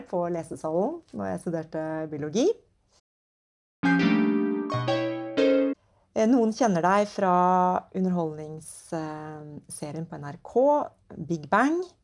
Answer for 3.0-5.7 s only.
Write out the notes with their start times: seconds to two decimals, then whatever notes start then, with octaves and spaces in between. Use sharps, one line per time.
3.83 F3 C#4 G4 G#5 G6 C7
3.99 G3 A3 A#3 D4 D#4 G4
4.70 B2 D#5 C#6
4.88 E4 C#5 D#5 G5
5.37 C#4 D#4 A4 A#4 C5 D#5